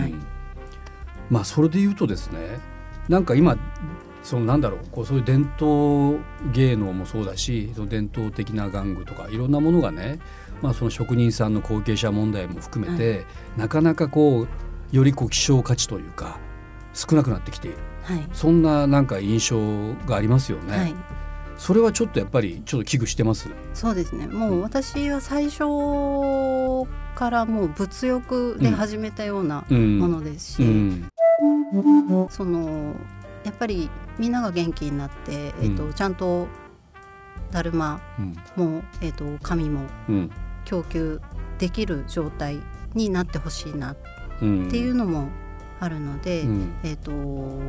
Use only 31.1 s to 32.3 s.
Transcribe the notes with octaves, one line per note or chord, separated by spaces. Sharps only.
E5
D4
G3
D4
F#3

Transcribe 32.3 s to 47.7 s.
そのやっぱりみんなが元気になって、えっとうんちゃんとだるまうん。も、えっと紙もうん。供給できる状態になってほしいなっうん、ていうのもあるので、うん。えっと